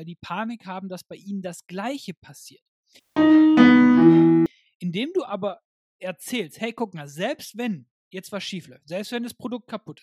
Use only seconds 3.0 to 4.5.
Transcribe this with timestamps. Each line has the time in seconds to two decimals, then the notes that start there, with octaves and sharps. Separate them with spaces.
3.16 D#4
3.57 B3
3.97 E3